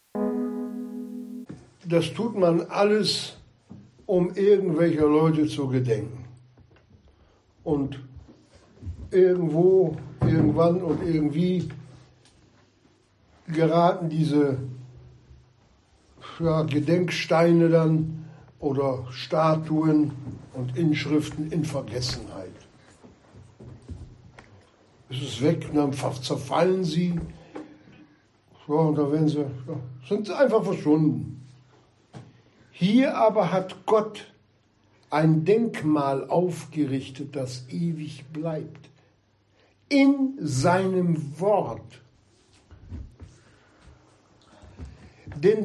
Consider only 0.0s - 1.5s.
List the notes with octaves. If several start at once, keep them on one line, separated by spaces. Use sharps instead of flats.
G#3 B3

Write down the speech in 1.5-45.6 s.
Das tut man alles, um irgendwelcher Leute zu gedenken. Und irgendwo, irgendwann und irgendwie geraten diese ja, Gedenksteine dann oder Statuen und Inschriften in Vergessenheit es ist weg, dann zerfallen sie. Ja, und da werden sie, ja, sind einfach verschwunden. Hier aber hat Gott ein Denkmal aufgerichtet, das ewig bleibt. In seinem Wort. Denn